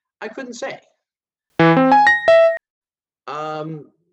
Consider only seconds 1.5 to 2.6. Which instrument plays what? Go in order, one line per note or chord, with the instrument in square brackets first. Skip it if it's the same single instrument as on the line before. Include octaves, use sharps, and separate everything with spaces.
[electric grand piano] E3
C4
G#5
A#6
E5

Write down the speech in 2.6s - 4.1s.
Um,